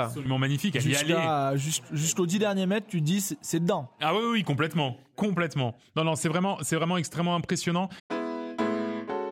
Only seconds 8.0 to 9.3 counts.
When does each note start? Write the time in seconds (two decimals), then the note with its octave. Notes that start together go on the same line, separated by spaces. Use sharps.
8.10 G#3 B3 E4 B4
8.58 A2 G#3 B3 E4
9.07 G#3 C#4 F#4 A4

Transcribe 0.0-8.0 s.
Absolument magnifique, elle y allait. Jusqu'à jusqu'- jusqu'aux 10 derniers mètres, tu te dis c'est- dedans. Ah oui, oui, complètement, complètement. Non, non, c'est vraiment, c'est vraiment extrêmement impressionnant.